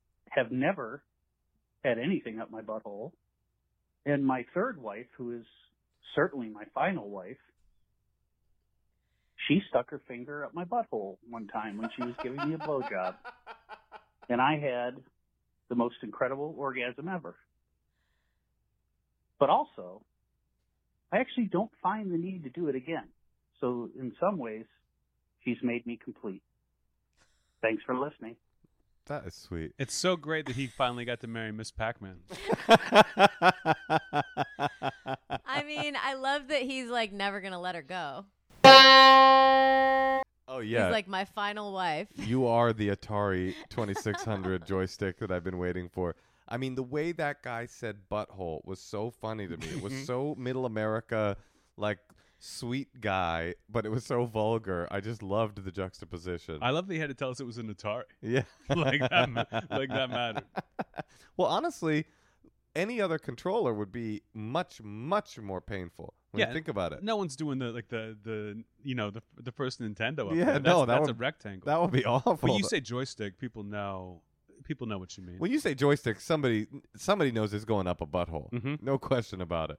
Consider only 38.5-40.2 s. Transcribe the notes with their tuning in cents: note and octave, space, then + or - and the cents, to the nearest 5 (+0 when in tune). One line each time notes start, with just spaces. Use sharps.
C4 +30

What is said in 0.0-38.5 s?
have never had anything up my butthole. And my third wife, who is certainly my final wife, she stuck her finger up my butthole one time when she was giving me a blowjob. And I had the most incredible orgasm ever. But also, I actually don't find the need to do it again. So in some ways, she's made me complete. Thanks for listening. That is sweet. It's so great that he finally got to marry Miss Pac-Man. I mean, I love that he's like never gonna let her go.